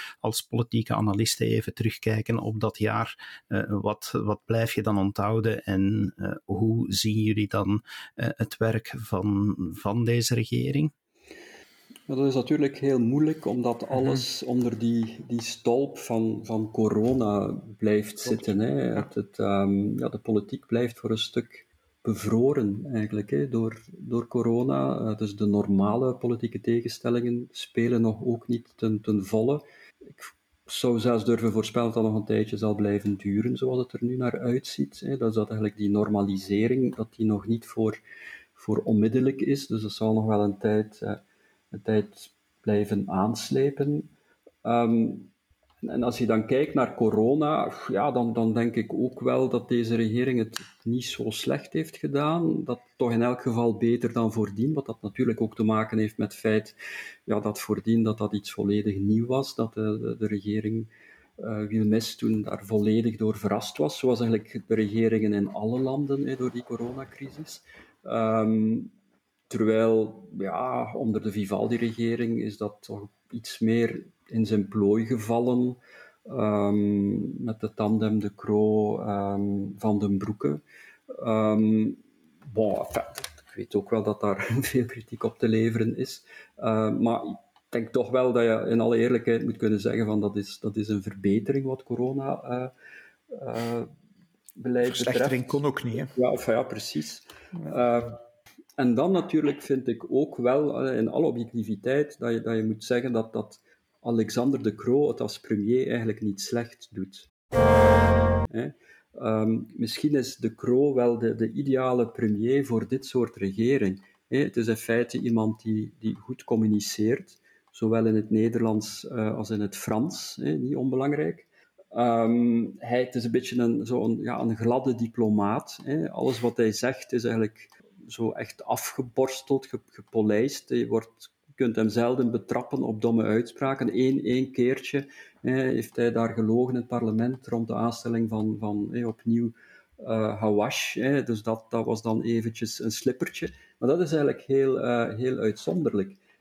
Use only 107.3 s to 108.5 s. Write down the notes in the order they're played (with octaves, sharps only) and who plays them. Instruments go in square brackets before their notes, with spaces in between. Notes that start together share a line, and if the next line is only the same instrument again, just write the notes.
[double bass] F1 D#3 [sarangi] A#3 [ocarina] C5